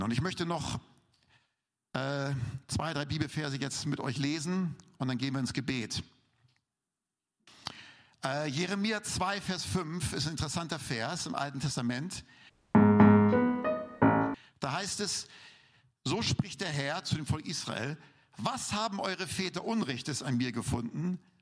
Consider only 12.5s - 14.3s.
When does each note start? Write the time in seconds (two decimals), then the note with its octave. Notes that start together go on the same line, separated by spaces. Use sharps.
12.75 G#2
13.00 G#2
13.32 B3
13.64 D#5
14.02 A1